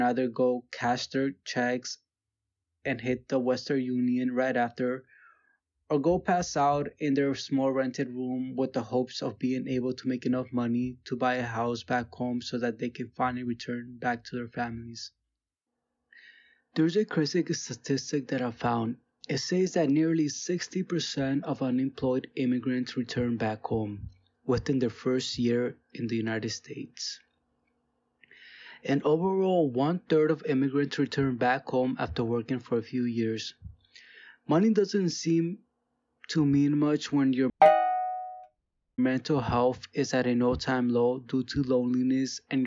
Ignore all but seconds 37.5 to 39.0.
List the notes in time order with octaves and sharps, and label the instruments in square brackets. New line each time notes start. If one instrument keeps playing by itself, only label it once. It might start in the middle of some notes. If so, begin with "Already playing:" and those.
[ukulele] D#5 F#5 [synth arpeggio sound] G5